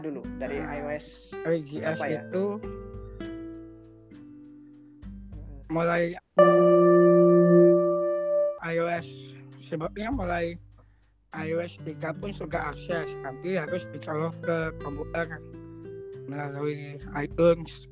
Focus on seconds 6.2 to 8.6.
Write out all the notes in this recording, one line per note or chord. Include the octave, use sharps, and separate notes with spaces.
F3 D5